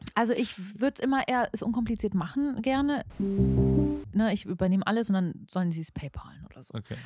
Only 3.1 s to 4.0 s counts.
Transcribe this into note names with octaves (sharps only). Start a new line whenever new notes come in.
G3
C2
C2
D4